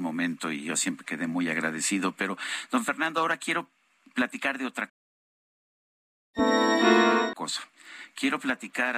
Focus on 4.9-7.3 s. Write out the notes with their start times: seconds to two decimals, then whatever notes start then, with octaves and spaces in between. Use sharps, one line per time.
6.38 A3 B3 C4 D4 E4 A#6
6.81 A3 A#3 F4 F#4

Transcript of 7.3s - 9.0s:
cosa. Quiero platicar